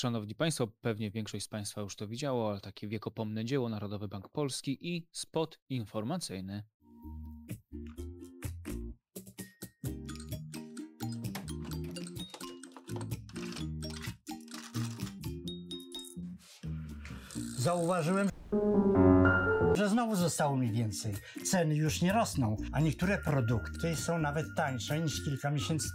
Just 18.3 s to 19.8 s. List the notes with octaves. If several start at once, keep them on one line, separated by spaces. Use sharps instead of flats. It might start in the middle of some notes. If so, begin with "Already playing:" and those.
G#3
G3
F#2
F6
A4
E2